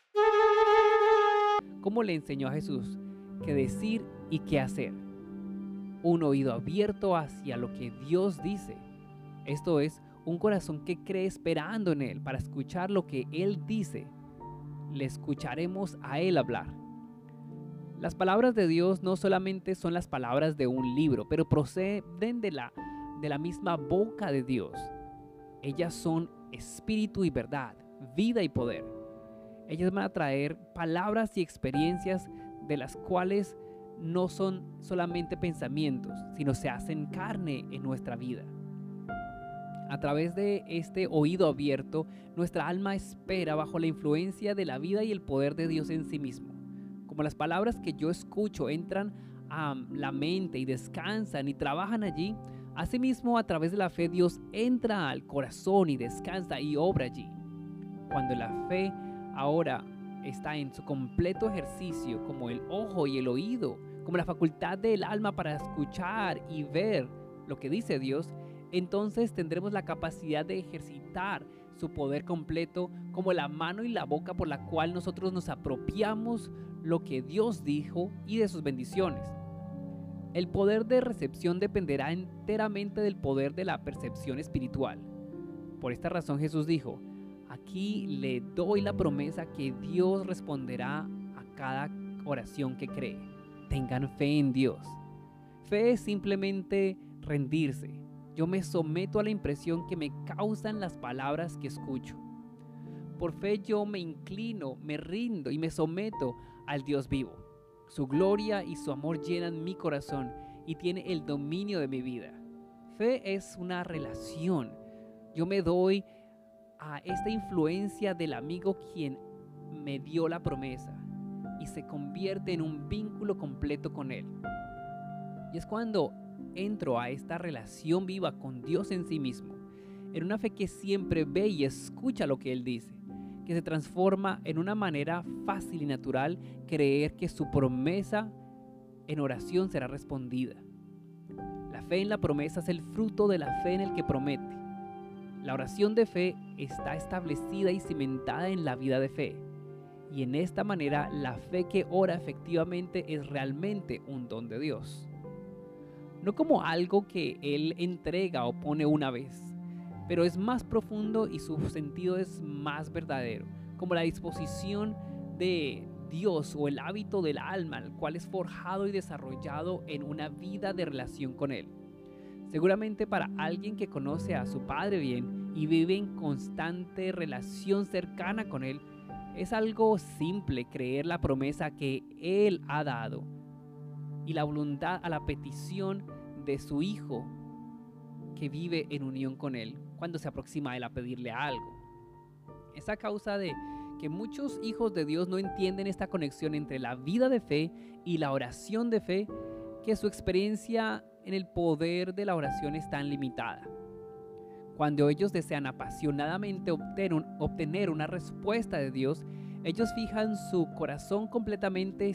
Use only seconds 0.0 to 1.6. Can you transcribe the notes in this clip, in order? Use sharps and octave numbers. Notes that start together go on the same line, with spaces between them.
G#4
A4
G#4
A4
G#4
A4
G#4
A4
G#4
A4
G#4
A4
G#4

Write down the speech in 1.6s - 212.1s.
como le enseñó a Jesús, qué decir y qué hacer. Un oído abierto hacia lo que Dios dice. Esto es, un corazón que cree esperando en Él para escuchar lo que Él dice. Le escucharemos a Él hablar. Las palabras de Dios no solamente son las palabras de un libro, pero proceden de la, de la misma boca de Dios. Ellas son espíritu y verdad, vida y poder. Ellas van a traer palabras y experiencias de las cuales no son solamente pensamientos, sino se hacen carne en nuestra vida. A través de este oído abierto, nuestra alma espera bajo la influencia de la vida y el poder de Dios en sí mismo. Como las palabras que yo escucho entran a la mente y descansan y trabajan allí, asimismo a través de la fe Dios entra al corazón y descansa y obra allí. Cuando la fe ahora está en su completo ejercicio como el ojo y el oído, como la facultad del alma para escuchar y ver lo que dice Dios, entonces tendremos la capacidad de ejercitar su poder completo como la mano y la boca por la cual nosotros nos apropiamos lo que Dios dijo y de sus bendiciones. El poder de recepción dependerá enteramente del poder de la percepción espiritual. Por esta razón Jesús dijo, aquí le doy la promesa que Dios responderá a cada oración que cree. Tengan fe en Dios. Fe es simplemente rendirse, yo me someto a la impresión que me causan las palabras que escucho. Por fe yo me inclino, me rindo y me someto al Dios vivo. Su gloria y su amor llenan mi corazón y tiene el dominio de mi vida. Fe es una relación. Yo me doy a esta influencia del amigo quien me dio la promesa y se convierte en un vínculo completo con él. Y es cuando entro a esta relación viva con Dios en sí mismo, en una fe que siempre ve y escucha lo que Él dice, que se transforma en una manera fácil y natural creer que su promesa en oración será respondida. La fe en la promesa es el fruto de la fe en el que promete. La oración de fe está establecida y cimentada en la vida de fe. Y en esta manera la fe que ora efectivamente es realmente un don de Dios no como algo que Él entrega o pone una vez, pero es más profundo y su sentido es más verdadero, como la disposición de Dios o el hábito del alma, el cual es forjado y desarrollado en una vida de relación con Él. Seguramente para alguien que conoce a su Padre bien y vive en constante relación cercana con Él, es algo simple creer la promesa que Él ha dado y la voluntad a la petición de su Hijo que vive en unión con Él cuando se aproxima a Él a pedirle algo. Esa causa de que muchos hijos de Dios no entienden esta conexión entre la vida de fe y la oración de fe, que su experiencia en el poder de la oración es tan limitada. Cuando ellos desean apasionadamente obtener una respuesta de Dios, ellos fijan su corazón completamente